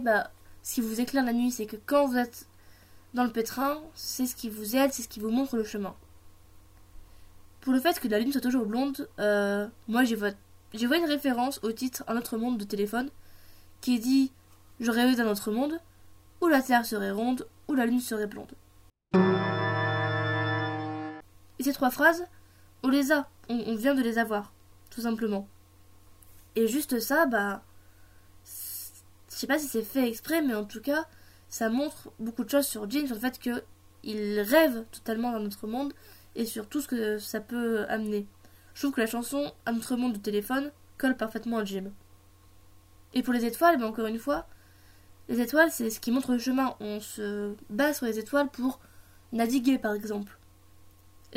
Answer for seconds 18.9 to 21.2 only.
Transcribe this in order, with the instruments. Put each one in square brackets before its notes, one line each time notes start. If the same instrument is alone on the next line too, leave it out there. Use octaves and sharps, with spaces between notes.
[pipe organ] A2 A6 [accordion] D#3 [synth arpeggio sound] F#3 F#4 E6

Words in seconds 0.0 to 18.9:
bah, ce qui vous éclaire la nuit, c'est que quand vous êtes dans le pétrin, c'est ce qui vous aide, c'est ce qui vous montre le chemin. Pour le fait que la lune soit toujours blonde, euh, moi vois, j'y vois une référence au titre Un autre monde de téléphone qui dit Je rêvais d'un autre monde où la terre serait ronde, où la lune serait blonde.